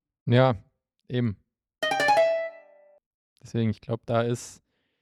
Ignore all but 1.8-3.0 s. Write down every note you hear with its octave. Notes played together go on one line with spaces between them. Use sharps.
D#5
G5
D5
G#5
E5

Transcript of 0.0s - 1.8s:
Ja, eben.